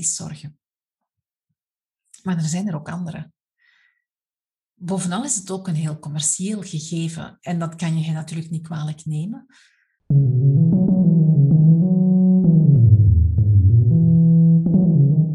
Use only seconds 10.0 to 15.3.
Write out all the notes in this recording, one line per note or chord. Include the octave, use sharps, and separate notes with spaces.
C#3
B2
C#3
E3
F#3
F#3
E3
D#3
C#3
D#3
E3
F#3
E3
D#3
C#3
A#2
F#2
G#2
E2
G#2
F#2
A#2
B2
E3
E3
F#3
E3
C#3
D#3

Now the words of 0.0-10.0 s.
zorgen. Maar er zijn er ook andere. Bovenal is het ook een heel commercieel gegeven en dat kan je natuurlijk niet kwalijk nemen,